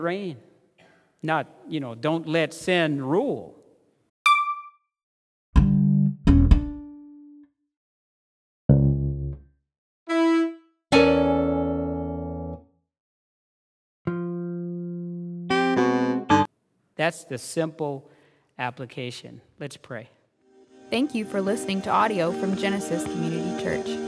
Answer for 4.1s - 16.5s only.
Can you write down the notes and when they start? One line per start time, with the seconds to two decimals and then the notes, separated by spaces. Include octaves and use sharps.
4.26 D6
5.56 D3 G3
6.27 E1 C#4
6.51 D4
8.69 C#2
10.09 E4
10.92 E2 C#4 A4 A#4 D5 G#5
14.07 F3
15.50 C4 G4
15.77 B2 G#3 F#4
16.30 G2 D3 D#4 C6 D6 D#6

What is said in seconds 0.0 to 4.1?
reign. Not, you know, don't let sin rule.